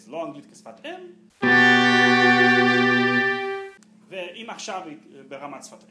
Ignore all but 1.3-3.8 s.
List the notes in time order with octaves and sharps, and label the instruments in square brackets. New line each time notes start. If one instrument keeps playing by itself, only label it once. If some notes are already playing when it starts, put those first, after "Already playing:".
[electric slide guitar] B2 [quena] F#4 [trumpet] G4 [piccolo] A6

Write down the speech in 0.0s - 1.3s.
זה לא אנגלית כשפת אם,